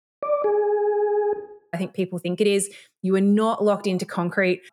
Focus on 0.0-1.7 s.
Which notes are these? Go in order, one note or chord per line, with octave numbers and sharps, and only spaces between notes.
D5
G#4